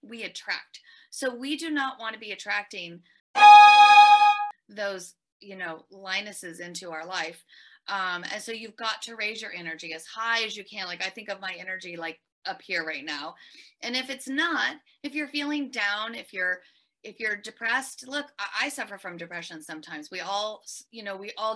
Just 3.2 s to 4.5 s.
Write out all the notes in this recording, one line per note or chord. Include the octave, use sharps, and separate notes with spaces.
G#5 D#6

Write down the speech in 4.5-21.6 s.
those you know linuses into our life um and so you've got to raise your energy as high as you can like i think of my energy like up here right now and if it's not if you're feeling down if you're if you're depressed look I, suffer from depression sometimes we all you know we all